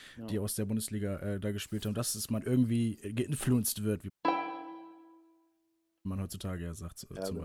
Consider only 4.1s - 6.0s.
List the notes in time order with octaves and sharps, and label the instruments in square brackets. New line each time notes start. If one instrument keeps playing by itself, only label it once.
[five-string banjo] E4 G5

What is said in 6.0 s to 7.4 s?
man heutzutage ja sagt, äh, ja, zum genau.